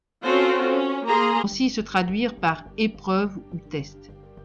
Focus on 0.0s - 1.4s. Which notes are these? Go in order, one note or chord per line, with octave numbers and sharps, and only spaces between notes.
C4 C#4 F4 F#4 A4 C5
C#4
A#3 G#4 A#5 C6